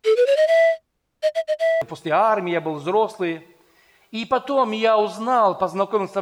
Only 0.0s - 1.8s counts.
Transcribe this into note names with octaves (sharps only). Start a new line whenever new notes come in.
A4
B4
C#5
D#5
E5
D#5
E5
D#5
E5